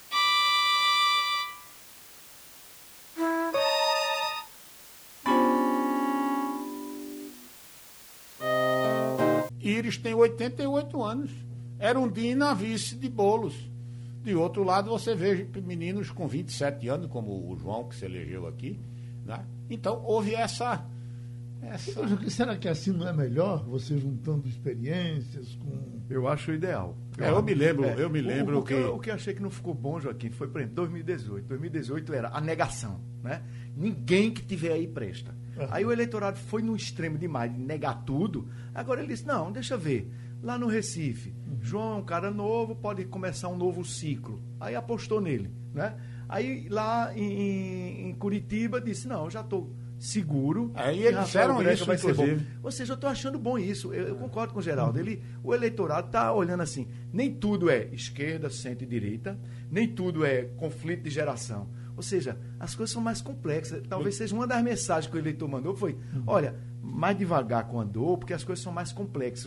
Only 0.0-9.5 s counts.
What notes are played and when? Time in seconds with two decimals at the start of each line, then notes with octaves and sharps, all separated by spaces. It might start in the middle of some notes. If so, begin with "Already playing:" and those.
0.12 B5 D6
3.17 E4
3.54 C#5 D#5 A5 A#5 D#6
5.26 B3 C#4 D4 F4 G4 C5 B5 A6
8.42 C3 D#5
8.84 A3
9.18 A#2 D3 D#4 G4 C5